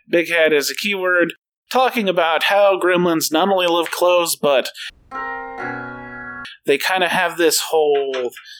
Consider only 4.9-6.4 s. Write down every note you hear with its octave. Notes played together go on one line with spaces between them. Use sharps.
C4 A#4
B2 C#4 G#5